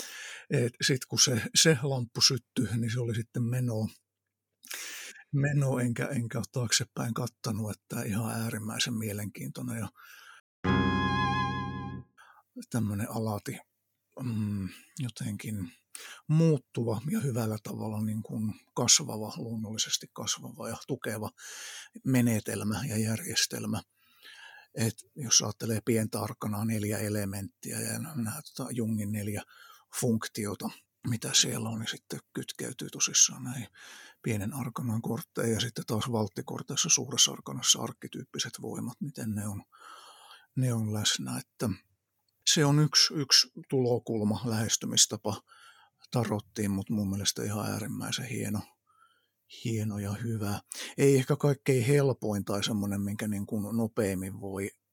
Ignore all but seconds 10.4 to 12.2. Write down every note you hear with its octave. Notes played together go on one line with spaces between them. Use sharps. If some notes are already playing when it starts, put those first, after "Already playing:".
C2 F#2 G#5 C6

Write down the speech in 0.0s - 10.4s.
et sitten kun se, se lamppu syttyi, niin se oli sitten meno, meno enkä, enkä taaksepäin kattanut, että ihan äärimmäisen mielenkiintoinen ja